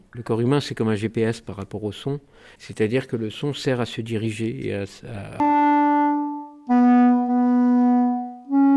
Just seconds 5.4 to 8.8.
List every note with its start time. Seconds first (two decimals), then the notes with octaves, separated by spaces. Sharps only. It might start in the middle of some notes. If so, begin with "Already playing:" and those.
Already playing: D4
6.69 B3
7.28 B3
8.47 C#4